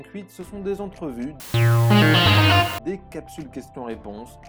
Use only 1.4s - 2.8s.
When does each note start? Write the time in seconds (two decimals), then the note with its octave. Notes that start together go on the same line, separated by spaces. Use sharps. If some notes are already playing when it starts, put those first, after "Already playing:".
1.54 A#2
1.91 G#3
2.02 D#3
2.14 F3
2.26 G2 G#3
2.35 G#2 D#4
2.44 G2 F4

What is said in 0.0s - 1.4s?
cuites, ce sont des entrevues,